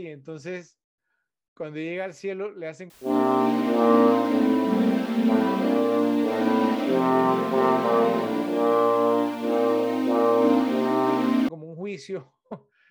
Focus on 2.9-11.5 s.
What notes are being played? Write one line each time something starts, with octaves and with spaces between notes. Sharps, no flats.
C3 A#3 D4
C4 D#4
A#2 C4 D#4
A#3 D4
A2 A3 C4
G3 A#3
G3 A#3
A2 A3 C4
A#2 A#3 D4
A#3 D4
A2 C4 D#4
A3 C4
C3 F3 A3
G3 A#3
C3 A3 C4
A#2
A2 A#3 D4
A#2
A#2 C4 D#4
A#2
A#3 D4
C3 C4 D#4
A#3 D4